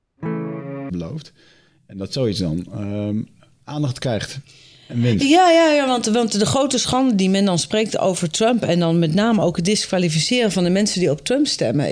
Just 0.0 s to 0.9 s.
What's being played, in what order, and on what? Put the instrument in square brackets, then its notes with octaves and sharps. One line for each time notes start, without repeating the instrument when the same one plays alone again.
[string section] C#3 [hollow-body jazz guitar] E3 A3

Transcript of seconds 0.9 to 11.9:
belooft. En dat zoiets dan um, aandacht krijgt. En. Ja, ja, ja want, want de grote schande die men dan spreekt over Trump... en dan met name ook het disqualificeren van de mensen die op Trump stemmen...